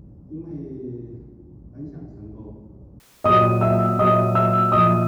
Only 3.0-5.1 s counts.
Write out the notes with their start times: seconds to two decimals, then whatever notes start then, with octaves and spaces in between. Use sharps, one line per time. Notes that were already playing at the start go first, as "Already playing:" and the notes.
3.24 A#2 F#3 D#5 D#6
3.61 E5 E6
3.98 A#2 F#3 D#5 D#6
4.35 E5 E6
4.72 A#2 F3 D#5 D#6